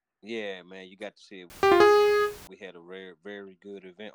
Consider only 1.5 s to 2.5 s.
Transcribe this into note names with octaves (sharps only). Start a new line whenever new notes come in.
G4
F4
G#4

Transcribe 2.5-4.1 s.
We had a very, very good event.